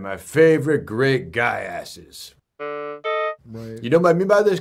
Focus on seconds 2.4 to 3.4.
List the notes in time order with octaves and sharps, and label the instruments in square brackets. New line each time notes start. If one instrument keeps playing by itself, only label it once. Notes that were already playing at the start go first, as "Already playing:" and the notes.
[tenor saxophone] D3
[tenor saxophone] A4 [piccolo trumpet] D#5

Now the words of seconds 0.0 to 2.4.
my favorite great guy asses.